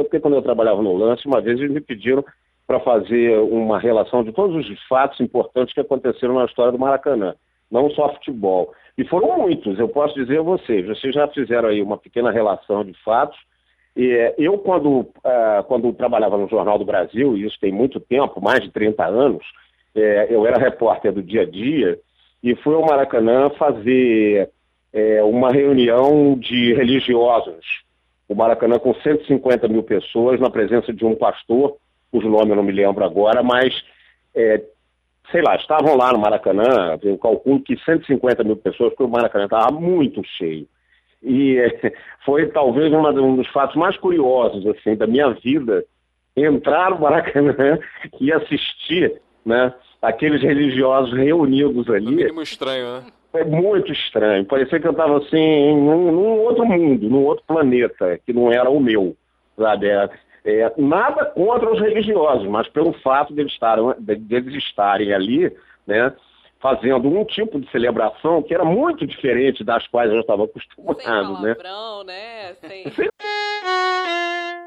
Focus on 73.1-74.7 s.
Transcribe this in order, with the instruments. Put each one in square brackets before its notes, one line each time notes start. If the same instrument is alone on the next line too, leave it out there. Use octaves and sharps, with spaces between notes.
[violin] G#4
F#4
F4